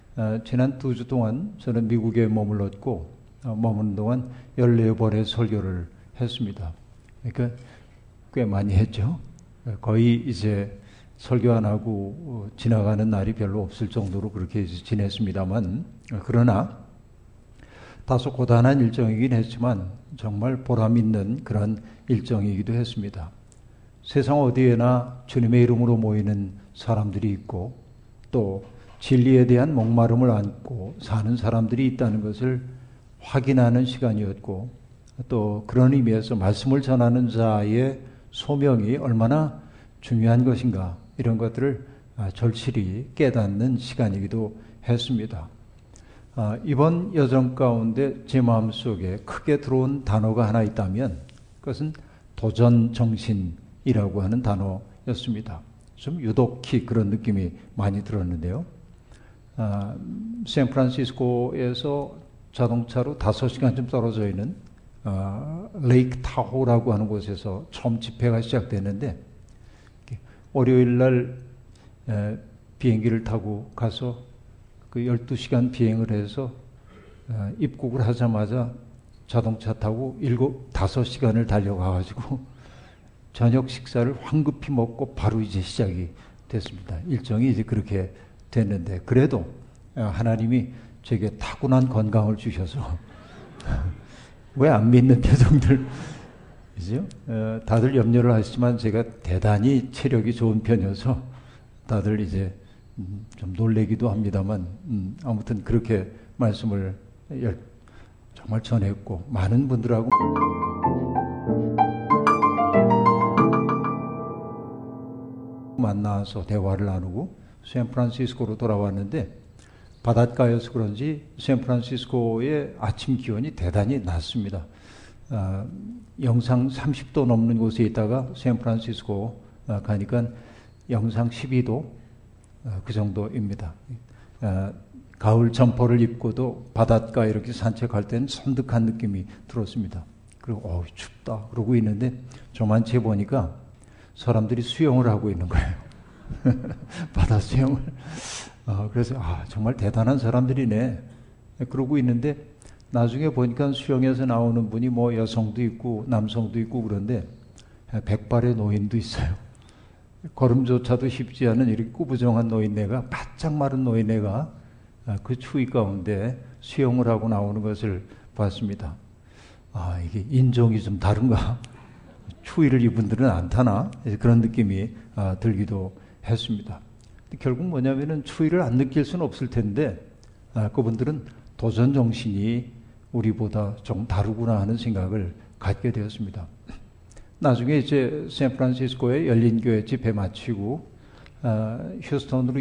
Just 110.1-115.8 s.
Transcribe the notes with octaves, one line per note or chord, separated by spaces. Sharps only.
C6
F2 D3 A3 A#5
D6
C6
C6
E2 C3 F3 A5
G5
A#2 A3 D4
G5
D3 A3 D4 C6
D6
C6
F5
A#2 G3 A#3 E5
A#5
C6
C6
C3 E3 A3 D6
D6
D6
D6